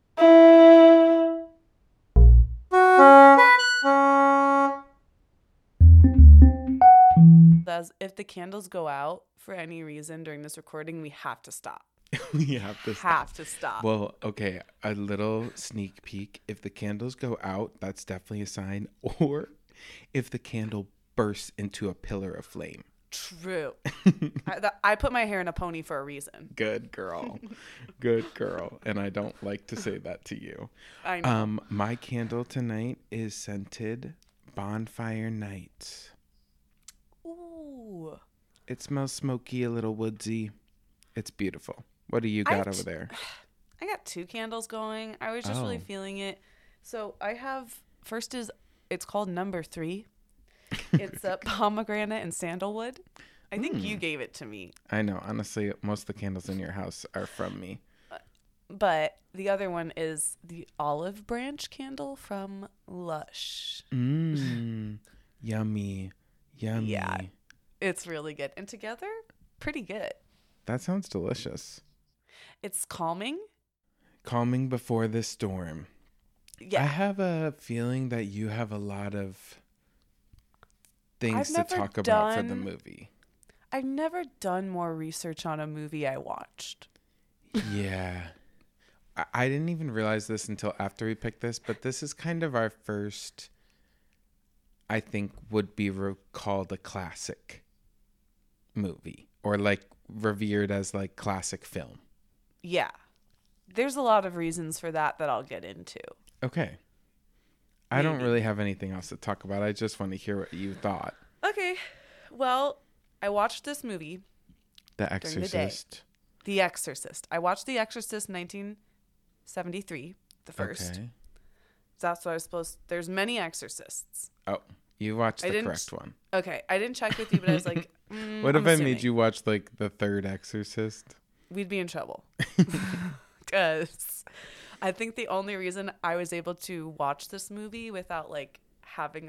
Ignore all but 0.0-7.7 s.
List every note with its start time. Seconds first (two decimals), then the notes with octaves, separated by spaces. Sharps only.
0.18 E4
2.16 A#1
2.73 F#4
2.98 C#4
3.38 B4
3.59 F#6
3.84 C#4
5.81 E2
6.04 C4
6.18 D2
6.42 C4
6.81 F#5
7.17 E3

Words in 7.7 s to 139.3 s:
as if the candles go out for any reason during this recording, we have to stop. we have to stop. Have to stop. Well, okay, a little sneak peek. If the candles go out, that's definitely a sign. Or if the candle bursts into a pillar of flame. True. I, I put my hair in a pony for a reason. Good girl. Good girl. And I don't like to say that to you. I know. Um, my candle tonight is scented Bonfire night. Ooh. It smells smoky, a little woodsy. It's beautiful. What do you got over t- there? I got two candles going. I was just really Oh. feeling it. So I have first is it's called number three. It's a pomegranate and sandalwood. I think Hmm. you gave it to me, I know. Honestly, most of the candles in your house are from me. but the other one is the olive branch candle from Lush. Mmm. yummy. Yummy. Yeah. It's really good. And together, pretty good. That sounds delicious. It's calming. Calming before the storm. Yeah. I have a feeling that you have a lot of things to talk about for the movie. I've never done more research on a movie I watched. yeah. I, I didn't even realize this until after we picked this, but this is kind of our first, I think, would be re- called a classic movie or like revered as like classic film. Yeah. There's a lot of reasons for that that I'll get into. Okay. I don't really have anything else to talk about. I just want to hear what you thought. Okay. Well, I watched this movie, The During the. Exorcist. The Exorcist. I watched The Exorcist 1973, the first. Okay. That's what I was supposed There's many exorcists. Oh, you watched I the didn't- correct one. Okay, I didn't check with you, but I was like, mm, What I'm if I assuming. made you watch like the third Exorcist? We'd be in trouble. Because I think the only reason I was able to watch this movie without like having